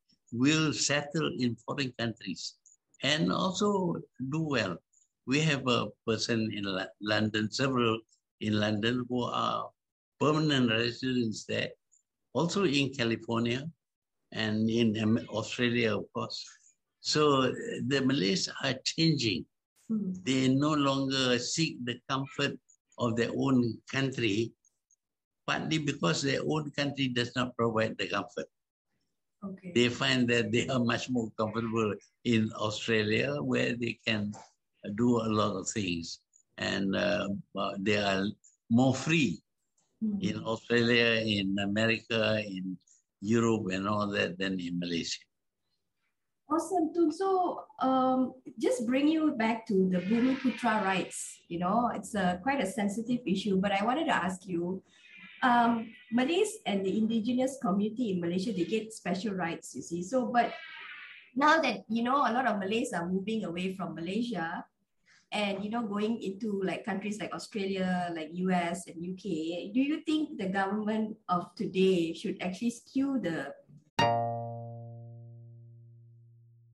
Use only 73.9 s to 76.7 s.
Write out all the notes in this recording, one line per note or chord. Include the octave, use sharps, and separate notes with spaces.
A#2 A#5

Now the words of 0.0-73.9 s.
will settle in foreign countries and also do well. We have a person in London, several in London who are permanent residents there, also in California and in Australia, of course. So the Malays are changing. Hmm. They no longer seek the comfort of their own country, partly because their own country does not provide the comfort. Okay. They find that they are much more comfortable in Australia where they can do a lot of things and uh, they are more free mm-hmm. in Australia, in America, in Europe, and all that than in Malaysia. Awesome, Tun. So, um, just bring you back to the Bumiputra rights. You know, it's a quite a sensitive issue, but I wanted to ask you um, Malays and the indigenous community in Malaysia, they get special rights, you see. So, but now that, you know, a lot of Malays are moving away from Malaysia and, you know, going into like countries like Australia, like US and UK, do you think the government of today should actually skew the